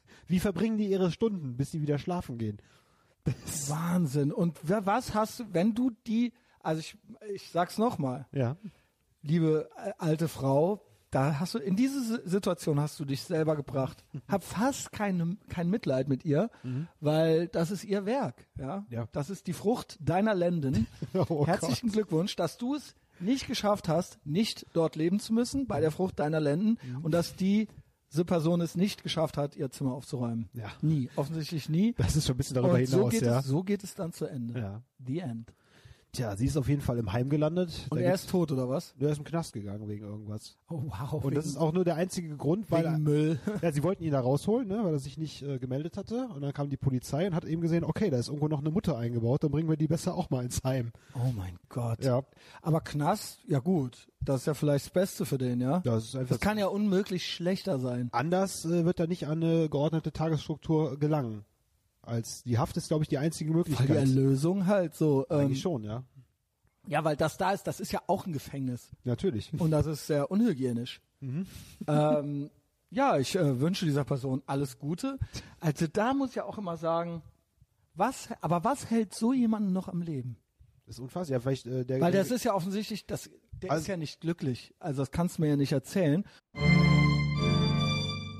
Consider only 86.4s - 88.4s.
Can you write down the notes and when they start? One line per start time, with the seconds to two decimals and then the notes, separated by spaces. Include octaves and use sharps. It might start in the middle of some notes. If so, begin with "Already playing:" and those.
86.59 D2 D3 F3 C6
87.36 G1 F2 F3 A3 D6
87.76 D6